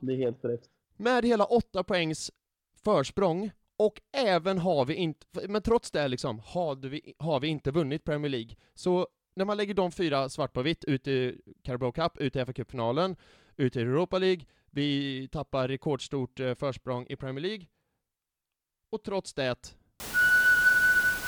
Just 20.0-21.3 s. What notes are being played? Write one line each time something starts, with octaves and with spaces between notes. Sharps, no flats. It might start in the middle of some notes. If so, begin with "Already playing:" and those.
F#6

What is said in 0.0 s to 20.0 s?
Det är helt korrekt med hela 8 poängs försprång och även har vi inte, men trots det liksom, hade vi, har vi inte vunnit Premier League. Så när man lägger de fyra svart på vitt ut i Carabao Cup, ut i FA-cupfinalen, ut i Europa League, vi tappar rekordstort eh, försprång i Premier League. Och trots det,